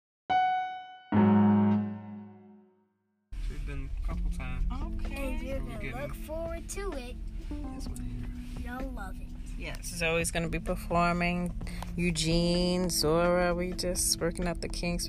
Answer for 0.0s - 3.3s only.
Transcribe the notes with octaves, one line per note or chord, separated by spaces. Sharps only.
F#5
G#2 F#3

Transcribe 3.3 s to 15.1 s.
She's been a couple times. Okay. And Okay. you're we gonna look forward to it. This one You'll love it. Yes, Zoe's going to be performing. Eugene, Zora, we just working out the kinks.